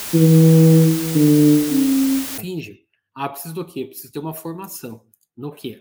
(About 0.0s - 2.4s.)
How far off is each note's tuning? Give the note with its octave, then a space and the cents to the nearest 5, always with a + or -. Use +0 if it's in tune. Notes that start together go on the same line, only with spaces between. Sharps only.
E3 -35
D3 +25
C4 +45